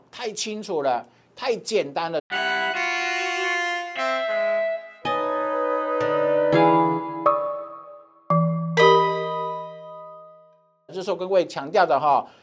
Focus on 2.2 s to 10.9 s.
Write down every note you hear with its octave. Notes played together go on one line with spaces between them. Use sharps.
G3 E4 F#5
F4 F#4
C4 E5
G#3
D#4 B4 C#5 D#5 G#5 A5 D#6
D3
E3 G#4 F5
D5 C#6 D#6 E6
E3
G4 A#4 D#5 B5